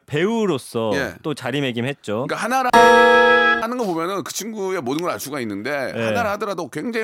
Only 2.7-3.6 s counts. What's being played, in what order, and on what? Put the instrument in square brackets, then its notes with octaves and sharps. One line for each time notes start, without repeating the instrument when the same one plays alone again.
[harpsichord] A#3 [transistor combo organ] E4 G#4 G#5 [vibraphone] B4 [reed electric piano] A#5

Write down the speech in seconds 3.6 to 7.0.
하는 거 보면은 그 친구의 모든 걸알 수가 있는데 예. 하나를 하더라도 굉장히